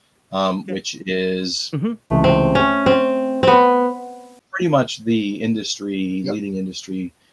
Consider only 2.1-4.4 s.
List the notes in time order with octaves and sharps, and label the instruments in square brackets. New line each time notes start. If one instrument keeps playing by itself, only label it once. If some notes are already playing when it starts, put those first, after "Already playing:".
Already playing: [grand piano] C#2 C3 E3 G#3 [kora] A3
[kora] C4
C#4
C4
B3 C4